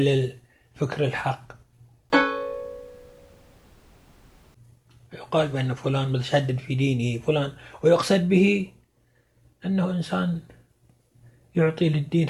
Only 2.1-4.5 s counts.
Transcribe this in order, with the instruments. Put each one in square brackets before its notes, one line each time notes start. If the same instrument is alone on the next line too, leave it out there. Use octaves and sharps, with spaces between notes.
[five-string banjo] C#4 A4 B4 C#5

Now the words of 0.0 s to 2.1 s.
للفكر الحق.